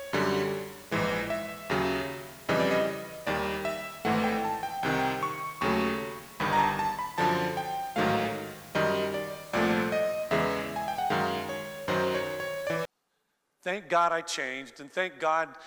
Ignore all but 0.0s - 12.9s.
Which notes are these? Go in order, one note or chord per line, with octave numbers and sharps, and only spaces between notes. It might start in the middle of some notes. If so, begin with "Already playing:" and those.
Already playing: C#5
F#2 D3 G3
A#1 G#2 E3 G#3
E5
D#2 C#3 F#3
F2 C#3 E3 G3 D#5
D5
D#5
D#2 D#3 G3 D5
E5
G#1 G#2 E3 A3 F#5
G5
A5
G5
C2 C3 D#3 G5
C#6
D#2 C#3 F#3 A3 C#6
G1 G2 D#3 B5
A#5
A5
A5
B5
F#2 D3 F3 A5
G5
A1 G#2 D#3 F#3 A3 F5
F#2 D#3 G3 D#5
D5
C2 A#2 F3 A3 D5
D#5
E2 C#3 E3 G#3 E5
G#5
G5
F#5
F#2 D#3 G#3 F5
C#5
F#2 D#3 F#3 C5
C#5
C#5
E3 D5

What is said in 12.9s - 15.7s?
Thank God I changed, and thank God